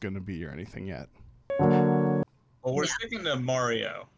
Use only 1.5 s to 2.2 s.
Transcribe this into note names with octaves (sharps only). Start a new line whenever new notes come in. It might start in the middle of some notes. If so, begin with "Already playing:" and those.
Already playing: C#5
D3 F#3 A#3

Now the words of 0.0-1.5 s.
going to be or anything yet.